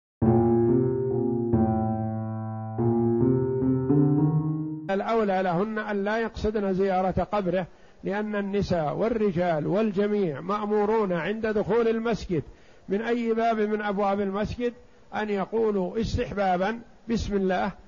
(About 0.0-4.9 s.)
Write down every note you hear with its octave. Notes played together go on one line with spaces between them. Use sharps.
A2
A#2
C3
A#2
A2
A#2
C3
C3
D3
D#3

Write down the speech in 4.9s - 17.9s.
الأولى لهن أن لا يقصدن زيارة قبره لأن النساء والرجال والجميع مأمورون عند دخول المسجد من أي باب من أبواب المسجد أن يقولوا استحبابا بسم الله